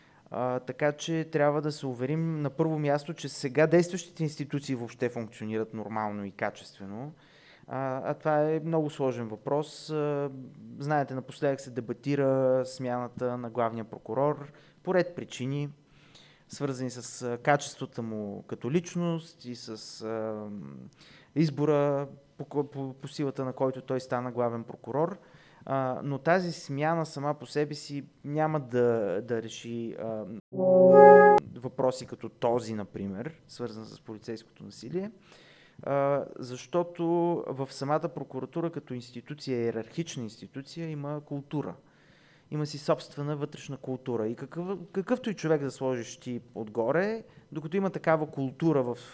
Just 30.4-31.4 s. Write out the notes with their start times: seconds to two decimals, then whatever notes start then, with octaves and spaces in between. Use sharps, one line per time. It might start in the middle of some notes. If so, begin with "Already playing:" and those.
30.54 C3 F#3
30.89 G#4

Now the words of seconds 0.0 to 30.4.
А, така че трябва да се уверим на първо място, че сега действащите институции въобще функционират нормално и качествено. А, а това е много сложен въпрос. А, знаете, напоследък се дебатира смяната на главния прокурор по ред причини, свързани с качеството му като личност и с а, избора по, по, по силата на който той стана главен прокурор но тази смяна сама по себе си няма да, да реши а,